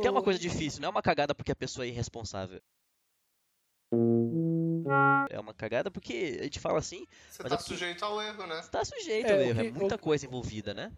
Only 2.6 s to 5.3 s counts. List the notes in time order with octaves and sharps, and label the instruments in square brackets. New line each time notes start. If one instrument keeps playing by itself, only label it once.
[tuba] A#2
E3
[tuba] C#3 [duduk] C#4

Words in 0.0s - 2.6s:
Porque é uma coisa difícil, não é uma cagada porque a pessoa é irresponsável.